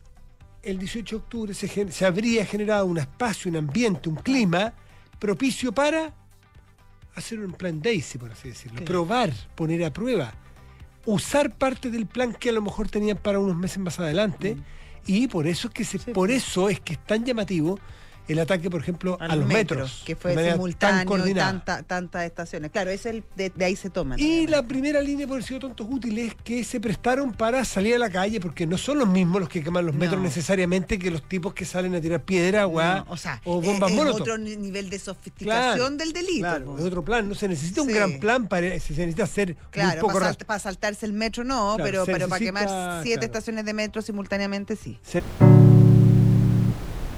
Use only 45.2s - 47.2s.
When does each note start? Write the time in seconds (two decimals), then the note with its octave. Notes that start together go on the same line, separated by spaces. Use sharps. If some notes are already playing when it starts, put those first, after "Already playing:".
45.41 A#2 D3 F#3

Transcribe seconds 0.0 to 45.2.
el 18 de octubre se, se habría generado un espacio, un ambiente, un clima propicio para hacer un plan Daisy, por así decirlo. Claro. Probar, poner a prueba, usar parte del plan que a lo mejor tenían para unos meses más adelante. Y por eso es que se, Mm. Sí, por eso es que es tan llamativo el ataque, por ejemplo, a, los metros, que fue simultáneo, tan tanta, tantas estaciones. Claro, es el de, de ahí se toman. Y la primera línea, por sido tontos útiles, que se prestaron para salir a la calle, porque no son los mismos los que queman los metros No. necesariamente que los tipos que salen a tirar piedra, agua No, o sea, o es- bombas es, molotov. otro ni- nivel de sofisticación del delito. Claro, es otro plan. No se necesita un gran plan para. Se necesita hacer Claro, poco para, saltarse el metro no, Claro, pero, para quemar siete claro. estaciones de metro simultáneamente sí. se